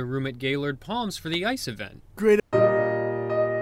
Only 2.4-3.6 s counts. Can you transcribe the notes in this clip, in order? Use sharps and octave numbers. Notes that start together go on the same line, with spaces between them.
A#2 G3 D#5
D#5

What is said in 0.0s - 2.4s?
room at Gaylord Palms for the ice event? Great